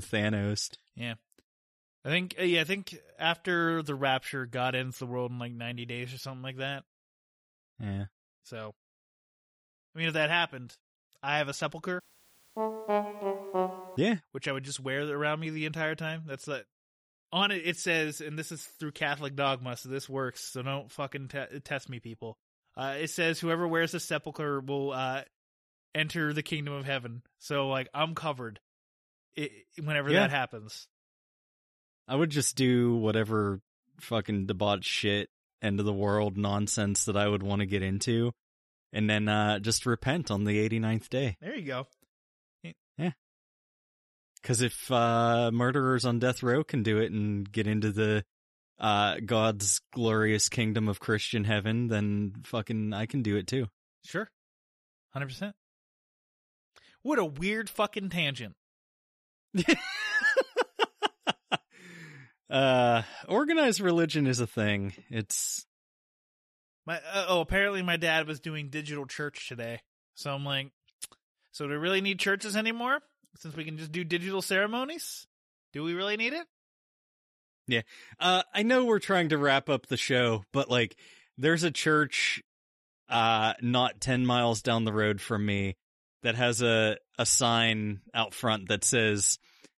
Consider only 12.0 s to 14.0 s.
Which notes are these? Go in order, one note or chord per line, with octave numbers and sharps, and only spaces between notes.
A3
G#3
G3
F#3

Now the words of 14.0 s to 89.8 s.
Yeah. which I would just wear around me the entire time. That's the on it. It says, and this is through Catholic dogma, so this works. So don't fucking te- test me, people. Uh, it says whoever wears a sepulcher will uh, enter the kingdom of heaven. So like I'm covered. i whenever Yeah. that happens. I would just do whatever fucking debauched shit end of the world nonsense that I would want to get into and then uh just repent on the 89th day. There you go. Cuz if uh murderers on death row can do it and get into the uh God's glorious kingdom of Christian heaven, then fucking I can do it too. Sure. 100%. What a weird fucking tangent. Uh organized religion is a thing. It's My uh, oh, apparently my dad was doing digital church today. So I'm like, so do we really need churches anymore? Since we can just do digital ceremonies? Do we really need it? Yeah. Uh, I know we're trying to wrap up the show, but like, there's a church, uh, not 10 miles down the road from me that has a, a sign out front that says,